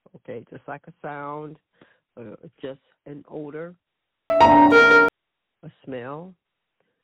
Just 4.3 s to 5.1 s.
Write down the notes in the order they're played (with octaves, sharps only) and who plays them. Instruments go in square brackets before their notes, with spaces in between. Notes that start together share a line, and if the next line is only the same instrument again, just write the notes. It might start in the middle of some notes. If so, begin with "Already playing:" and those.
Already playing: [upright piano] E5
A#5
[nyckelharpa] A#4